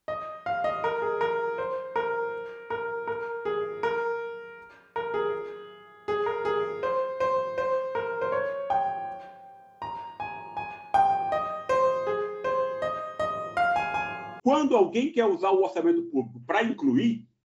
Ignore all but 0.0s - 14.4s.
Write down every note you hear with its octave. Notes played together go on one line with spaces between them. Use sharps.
D#5
F5
D#5
A#4
G#4
A#4
C5
A#4
A#4
A#4
G#4
A#4
A#4
G#4
G#4
A#4
G#4
C5
C5
C5
A#4
C5
C#5
G5
A#5
G#5
G#5
G5
D#5
C5
G#4
C5
D#5
D#5
F5
G#5
G#5